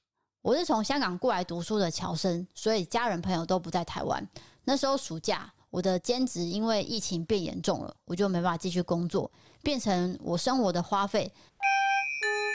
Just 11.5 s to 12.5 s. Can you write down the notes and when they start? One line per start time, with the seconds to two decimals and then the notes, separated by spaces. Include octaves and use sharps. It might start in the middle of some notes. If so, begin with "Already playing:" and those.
11.63 G5 D7 D#7
12.23 G#4 A6